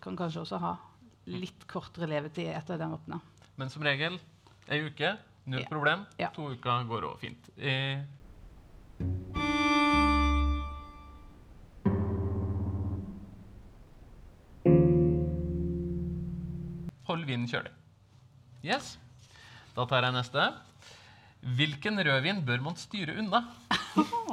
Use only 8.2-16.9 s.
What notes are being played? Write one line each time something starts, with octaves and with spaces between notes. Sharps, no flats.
F#2
D4 D#4 D6
C#2
F2 G#2 G3
D#2 C#3 F3